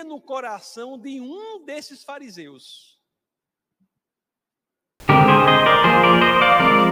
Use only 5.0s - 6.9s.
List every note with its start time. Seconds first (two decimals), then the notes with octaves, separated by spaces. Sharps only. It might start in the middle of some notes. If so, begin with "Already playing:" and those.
5.09 D3 G#3 C4 G4 A#4
5.28 G#4 C5
5.48 C5 D#5
5.66 A#4 D5
5.84 F3 A#3 G#4 C5
6.03 A#4 D5
6.21 C5 D#5
6.41 D5 F5
6.59 F3 G#3 C4 A#4 D5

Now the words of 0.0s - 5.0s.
no coração de um desses fariseus.